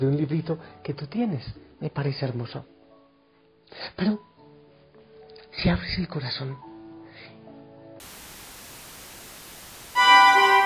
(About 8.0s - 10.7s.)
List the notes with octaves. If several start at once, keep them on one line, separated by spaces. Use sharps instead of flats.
G5 B5 D6 F#6
G4 G5 C6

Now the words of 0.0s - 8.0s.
de un librito que tú tienes. Me parece hermoso. Pero si abres el corazón